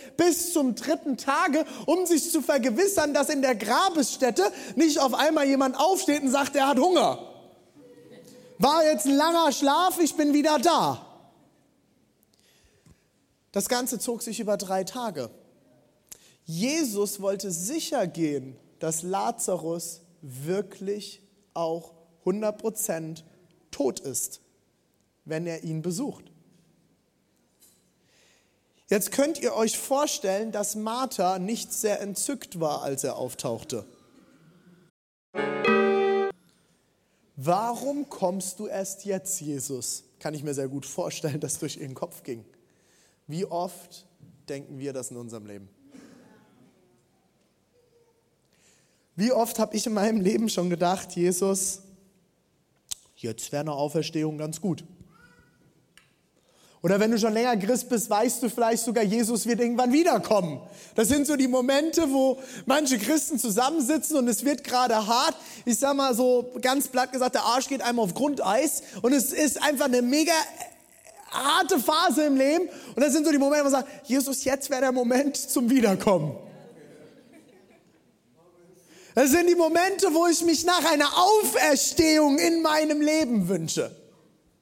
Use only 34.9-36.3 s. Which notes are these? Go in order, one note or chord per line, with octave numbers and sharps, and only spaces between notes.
D3 F#3 G#3
A3 G4 A#4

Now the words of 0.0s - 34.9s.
bis zum dritten Tage, um sich zu vergewissern, dass in der Grabesstätte nicht auf einmal jemand aufsteht und sagt, er hat Hunger. War jetzt ein langer Schlaf, ich bin wieder da. Das Ganze zog sich über drei Tage. Jesus wollte sicher gehen, dass Lazarus wirklich auch 100% tot ist, wenn er ihn besucht. Jetzt könnt ihr euch vorstellen, dass Martha nicht sehr entzückt war, als er auftauchte.